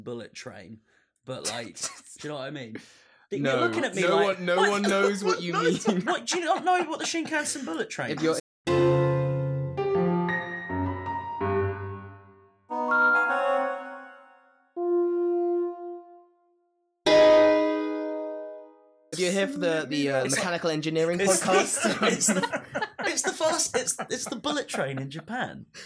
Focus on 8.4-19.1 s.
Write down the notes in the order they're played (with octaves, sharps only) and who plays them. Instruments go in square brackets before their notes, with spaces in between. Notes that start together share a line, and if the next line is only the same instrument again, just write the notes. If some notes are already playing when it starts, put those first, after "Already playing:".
[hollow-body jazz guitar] F2 C#3 A4 [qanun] F4 B4 C5
[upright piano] G4
F3
A#6
F#2
B5
A#5
G2
[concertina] B3 D#4
[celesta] C#6 F6
[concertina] F5 G#5 [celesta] A#5 C#6
[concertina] C4 C#5 F#5
[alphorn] F4
[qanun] D#4 G#4 B4